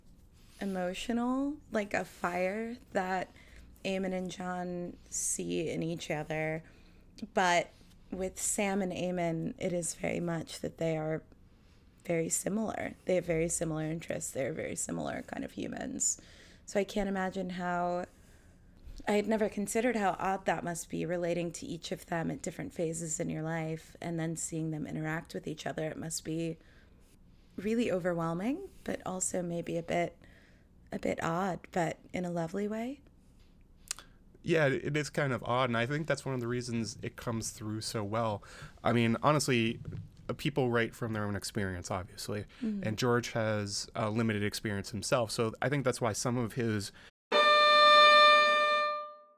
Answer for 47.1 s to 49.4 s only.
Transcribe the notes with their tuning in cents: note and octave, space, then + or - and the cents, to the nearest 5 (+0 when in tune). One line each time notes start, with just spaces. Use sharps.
D5 +30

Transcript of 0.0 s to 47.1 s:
emotional, like a fire that Aemon and Jon see in each other. But with Sam and Aemon, it is very much that they are very similar. They have very similar interests. They're very similar kind of humans. So I can't imagine how. I had never considered how odd that must be relating to each of them at different phases in your life and then seeing them interact with each other. It must be really overwhelming, but also maybe a bit a bit odd, but in a lovely way. Yeah, it is kind of odd, and I think that's one of the reasons it comes through so well. I mean, honestly, people write from their own experience, obviously, mm-hmm. and George has a limited experience himself. So I think that's why some of his